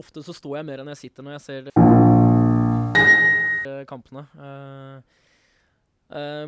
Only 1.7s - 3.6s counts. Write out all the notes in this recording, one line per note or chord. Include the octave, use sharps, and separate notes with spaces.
A#1
A#6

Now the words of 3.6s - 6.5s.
uh, kampene. Eh, eh,